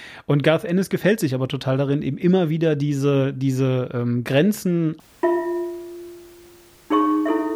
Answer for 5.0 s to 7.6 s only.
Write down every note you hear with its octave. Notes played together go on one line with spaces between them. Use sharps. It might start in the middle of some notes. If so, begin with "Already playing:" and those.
F4 E5
D#4 G#4 C#5 C#6
E4 A4 C#5 E5